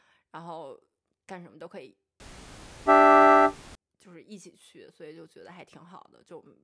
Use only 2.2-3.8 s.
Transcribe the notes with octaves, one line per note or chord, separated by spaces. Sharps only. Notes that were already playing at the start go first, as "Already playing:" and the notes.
D4 G4 E5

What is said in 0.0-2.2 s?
然后干什么都可以。